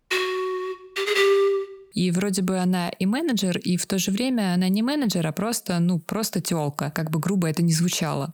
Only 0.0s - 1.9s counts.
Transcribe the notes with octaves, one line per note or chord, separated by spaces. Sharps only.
F#4
G4
G#4
G4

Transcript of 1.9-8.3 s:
И вроде бы она и менеджер, и в то же время она не менеджер, а просто, ну, просто телка. Как бы грубо это не звучало.